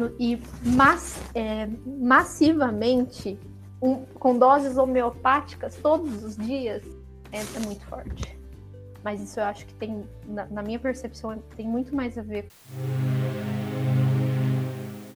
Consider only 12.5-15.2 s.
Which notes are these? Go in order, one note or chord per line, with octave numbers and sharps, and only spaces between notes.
G#2 C3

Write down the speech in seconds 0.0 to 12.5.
e, mass, é, massivamente, um, com doses homeopáticas todos os dias, é, é, muito forte. Mas isso eu acho que tem, na, na, minha percepção, tem muito mais a ver